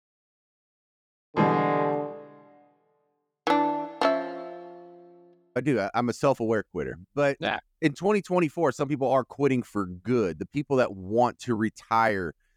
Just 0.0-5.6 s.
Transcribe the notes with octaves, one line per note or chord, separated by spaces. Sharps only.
B2 D3 E3 G3 G#3
E3 D4
F3 C#4 E5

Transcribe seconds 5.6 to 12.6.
I do. I'm a self aware quitter. But yeah. in 2024, some people are quitting for good. The people that want to retire